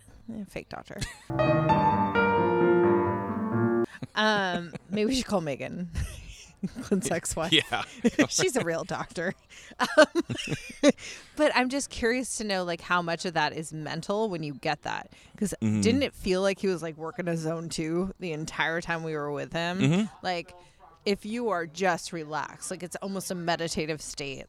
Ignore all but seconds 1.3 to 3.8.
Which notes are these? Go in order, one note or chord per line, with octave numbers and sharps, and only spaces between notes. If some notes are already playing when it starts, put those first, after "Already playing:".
Already playing: C2
D#5
D#3
G2 A5
G2
G2 A#4
F3
F3
G2
G2
A3
A#2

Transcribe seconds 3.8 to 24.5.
um, maybe we should call Megan, Clint's ex-wife. yeah. She's a real doctor. Um, but I'm just curious to know like how much of that is mental when you get that. Because Mm-hmm. didn't it feel like he was like working a zone two the entire time we were with him? Mm-hmm. Like if you are just relaxed, like it's almost a meditative state.